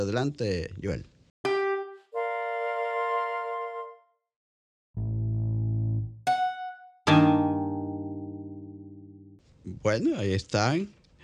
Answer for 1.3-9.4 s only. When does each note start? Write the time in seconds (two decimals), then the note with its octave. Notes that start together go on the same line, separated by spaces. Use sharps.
1.45 G4
2.13 A#4 D5 F5 C6
4.97 A1
6.27 F#5
7.07 G2 D#3 A#3 D#5 G#5 A5